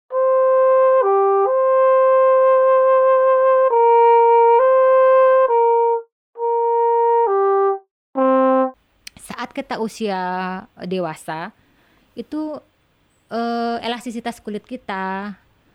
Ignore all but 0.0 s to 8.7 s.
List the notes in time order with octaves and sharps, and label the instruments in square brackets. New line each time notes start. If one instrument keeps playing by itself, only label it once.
[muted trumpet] C5
G4
C5
A#4
C5
A#4
A#4
G4
C4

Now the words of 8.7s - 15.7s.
Saat kita usia dewasa itu eh, elastisitas kulit kita,